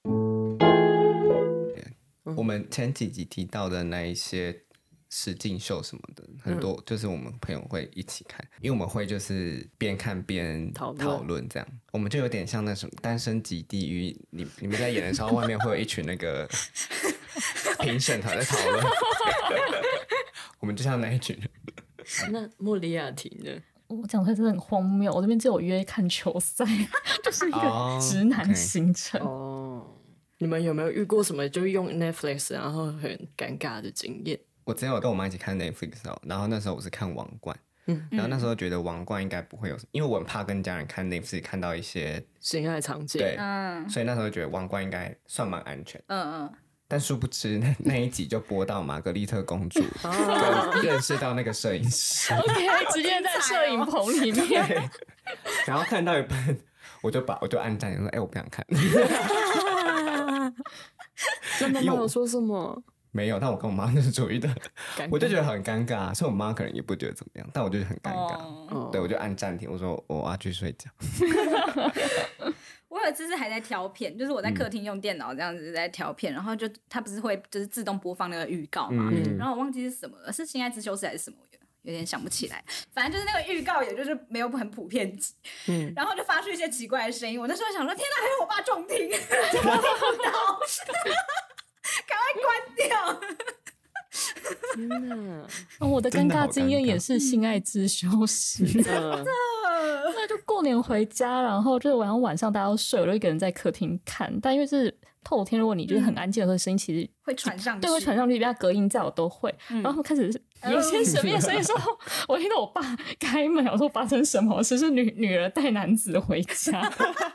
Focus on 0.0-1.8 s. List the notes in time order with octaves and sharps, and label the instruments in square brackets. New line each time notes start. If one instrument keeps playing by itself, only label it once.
[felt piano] A2 A3
[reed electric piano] E3 A3 F4 [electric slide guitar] G#4 [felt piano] D#5 F5 G5
[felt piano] B4